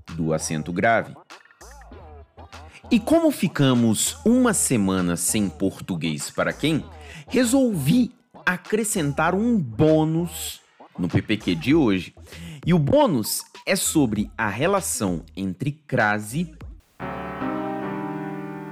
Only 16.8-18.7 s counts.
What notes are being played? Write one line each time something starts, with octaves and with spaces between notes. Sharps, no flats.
D2 C3 F#3
C3 G3 C4 D#4
D#3 G3 D4 F#4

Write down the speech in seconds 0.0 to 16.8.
do acento grave. E como ficamos uma semana sem português para quem, resolvi acrescentar um bônus no PPQ de hoje. E o bônus é sobre a relação entre crase